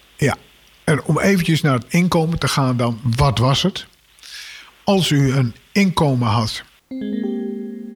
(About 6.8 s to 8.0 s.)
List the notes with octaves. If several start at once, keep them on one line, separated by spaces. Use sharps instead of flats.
C4
G#3
A#3
G4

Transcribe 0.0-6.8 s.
Ja, en om eventjes naar het inkomen te gaan dan, wat was het? Als u een inkomen had